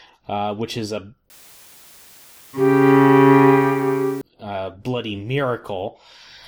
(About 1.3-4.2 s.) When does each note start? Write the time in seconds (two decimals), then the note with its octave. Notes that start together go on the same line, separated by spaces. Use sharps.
2.58 C#3 G4